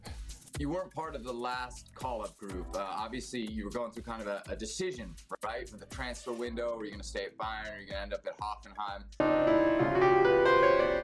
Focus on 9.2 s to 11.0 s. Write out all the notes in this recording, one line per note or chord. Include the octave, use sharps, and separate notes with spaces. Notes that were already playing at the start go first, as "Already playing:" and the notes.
Already playing: C#3 F3 C4 D4 D#4
E4
C#3 F3 F4
F#4
G4
B4
C5
C#5
D5